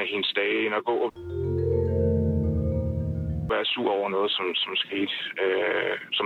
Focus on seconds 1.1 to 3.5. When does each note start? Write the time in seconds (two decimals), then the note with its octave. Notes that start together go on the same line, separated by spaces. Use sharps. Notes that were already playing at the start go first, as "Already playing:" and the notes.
1.16 F2 F4
1.30 C3 G4
1.44 A#3 A4
1.58 F2 A#4
1.71 A3 C5
1.85 D#3 A#4
2.01 D3
2.16 D#2
2.30 D#2
2.43 A#2 C5
2.58 A#2
2.72 A#3
2.87 D#3
3.00 D#3
3.15 D2
3.30 F3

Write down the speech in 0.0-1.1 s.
af hendes dage, end at gå og